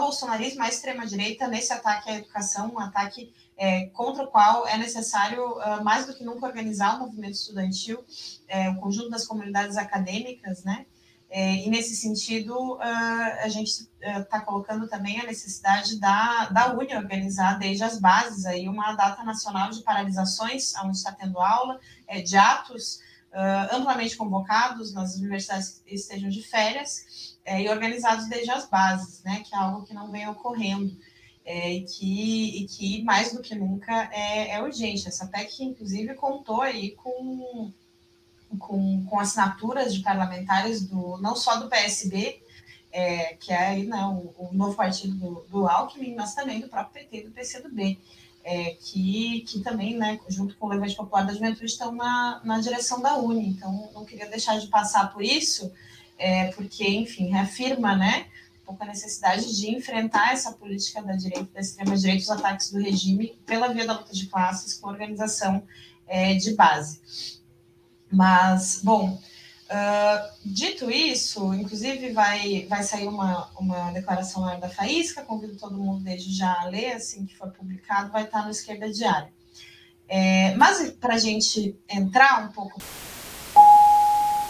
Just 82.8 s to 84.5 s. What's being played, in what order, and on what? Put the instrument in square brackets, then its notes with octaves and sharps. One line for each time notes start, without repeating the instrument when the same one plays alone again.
[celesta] G#5